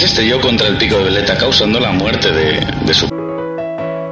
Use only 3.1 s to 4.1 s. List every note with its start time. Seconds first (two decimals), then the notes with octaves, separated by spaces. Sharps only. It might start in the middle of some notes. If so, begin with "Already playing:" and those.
Already playing: E3 C#4 E4
3.18 G#4
3.29 C#5
3.38 B4
3.58 E5
3.78 E3 C#4 E4 E5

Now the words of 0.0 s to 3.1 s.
estrelló contra el pico de Veleta causando la muerte de su